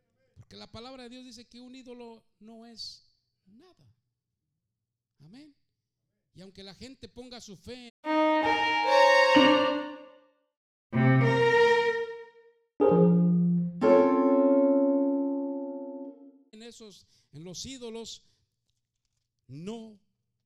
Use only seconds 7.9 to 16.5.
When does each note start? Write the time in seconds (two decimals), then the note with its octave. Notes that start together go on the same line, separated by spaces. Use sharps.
8.05 D#4
8.43 A#4 G#5
8.87 C5 C#5 A#5
9.35 D4 F7
10.94 C3
11.24 A#4
12.80 D4 G#4 A#4 C5
12.91 F3
13.81 C4 C#4 F4 A4 A#4 C#5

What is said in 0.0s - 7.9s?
Porque la palabra de Dios dice que un ídolo no es nada. Amén. Y aunque la gente ponga su fe